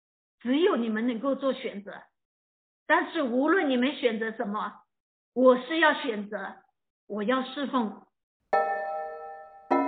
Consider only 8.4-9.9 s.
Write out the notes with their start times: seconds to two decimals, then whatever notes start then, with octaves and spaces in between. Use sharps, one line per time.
8.53 A#4 D#5 G5
9.71 C#4 F4 A#4 D#5 F#5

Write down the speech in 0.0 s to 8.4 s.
只有你们能够做选择。但是无论你们选择什么，我是要选择，我要侍奉